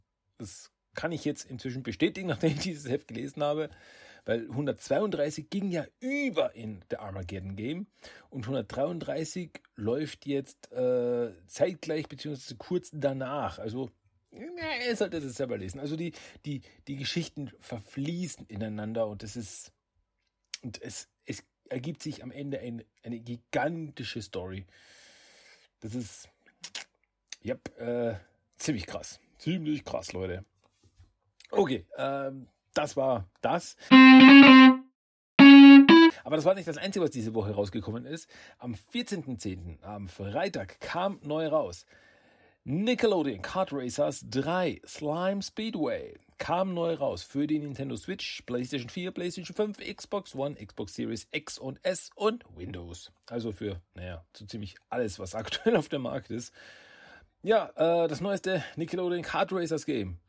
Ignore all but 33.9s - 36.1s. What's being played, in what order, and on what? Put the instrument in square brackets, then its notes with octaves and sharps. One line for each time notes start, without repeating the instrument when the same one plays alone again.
[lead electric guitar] C4
C4
C#4
C#4
C4
C#4
E4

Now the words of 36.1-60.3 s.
Aber das war nicht das Einzige, was diese Woche rausgekommen ist. Am 14.10., am Freitag, kam neu raus. Nickelodeon Kart Racers 3 Slime Speedway kam neu raus für die Nintendo Switch, PlayStation 4, PlayStation 5, Xbox One, Xbox Series X und S und Windows. Also für, naja, so ziemlich alles, was aktuell auf dem Markt ist. Ja, äh, das neueste Nickelodeon Kart Racers Game.